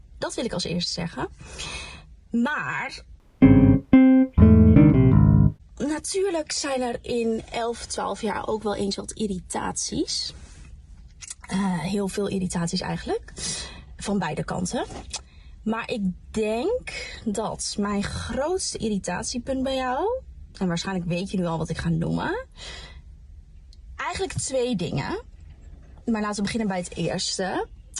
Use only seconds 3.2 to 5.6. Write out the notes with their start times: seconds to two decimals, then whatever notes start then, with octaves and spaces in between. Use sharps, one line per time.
3.42 G#1 G2 C#3 C4
3.93 C4
4.38 E2 G#2 A3
4.76 E1 C#2 D#3 D4
4.92 A#1 C3
5.12 G#1 C#2